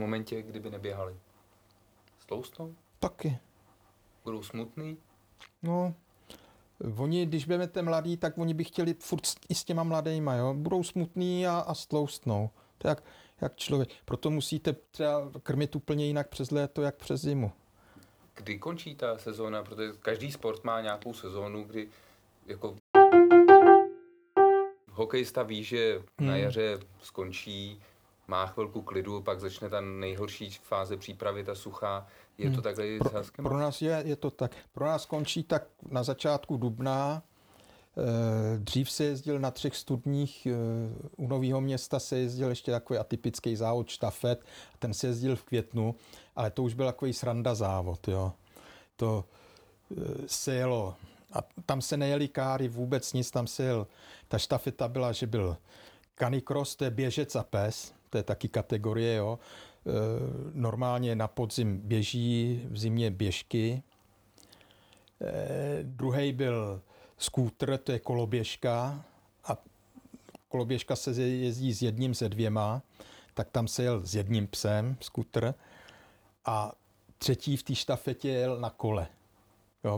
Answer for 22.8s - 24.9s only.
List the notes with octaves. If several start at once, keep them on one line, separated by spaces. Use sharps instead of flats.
G4
F4
F4
G4
F4
G4
G4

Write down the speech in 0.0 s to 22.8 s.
momentě, kdyby neběhali? Stloustou? Taky. Budou smutný? No, oni, když vezmete mladý, tak oni by chtěli furt i s těma mladýma, jo? Budou smutný a, a stloustnou. To jak, jak člověk. Proto musíte třeba krmit úplně jinak přes léto, jak přes zimu. Kdy končí ta sezóna? Protože každý sport má nějakou sezónu, kdy jako